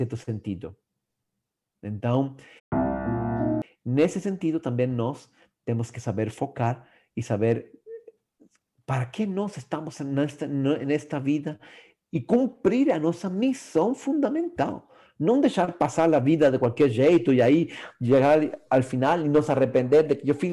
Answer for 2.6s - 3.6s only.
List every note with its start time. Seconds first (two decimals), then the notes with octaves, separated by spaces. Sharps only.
2.72 C2
3.06 A#2
3.40 D#4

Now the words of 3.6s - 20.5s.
nesse sentido, também nós temos que saber focar e saber para que nós estamos nesta, nesta vida e cumprir a nossa missão fundamental. Não deixar passar a vida de qualquer jeito e aí chegar ao final e nos arrepender de que eu fiz